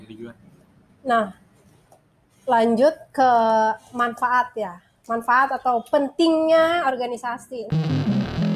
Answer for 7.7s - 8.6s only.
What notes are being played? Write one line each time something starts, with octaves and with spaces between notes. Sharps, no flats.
D#3 E3
G#2 D3 C4
C3 G3 G#3 A#3
D#1
E3 G#3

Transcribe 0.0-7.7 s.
dari gue. nah lanjut ke manfaat ya, manfaat atau pentingnya organisasi,